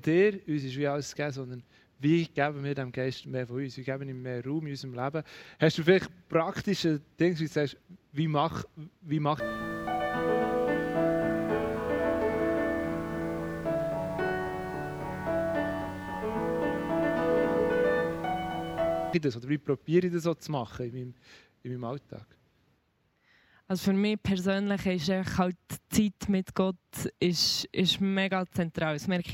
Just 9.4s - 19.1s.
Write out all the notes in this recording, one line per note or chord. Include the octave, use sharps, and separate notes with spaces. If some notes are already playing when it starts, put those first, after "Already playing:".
Already playing: A2 D5
E3
E3 F#5
D5
E3 B3
A3
E3 B3
E3 D4
E3 E4
A2 D4
E2 A3
E2 B3
D4
E4
E2 D4
A4
E3
E4
E2 D4
E3
E3
E3
D3 E4
F#2
F#2 F#4
F#2
D3
F#2
F#2 E4
F#2 D4
F#2
F#2
A3
E3 B3
F#2 D4
E3 E4
D4
E3 B3
A3
D4
F#2 B3
A4
F#2 B4
D5
E3
F#2 F#5
E3 F#5
E3 E5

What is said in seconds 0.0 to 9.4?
dir, uns ist wie alles gegeben, sondern wie geben wir dem Geist mehr von uns? Wie geben ihm mehr Raum in unserem Leben? Hast du vielleicht praktische Dinge, wie du sagst, wie mache wie mach